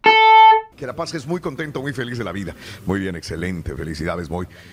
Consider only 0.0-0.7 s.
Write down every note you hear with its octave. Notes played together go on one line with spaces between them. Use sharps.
A4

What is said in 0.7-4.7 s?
Que la pases muy contento, muy feliz de la vida. Muy bien, excelente. Felicidades, Moy.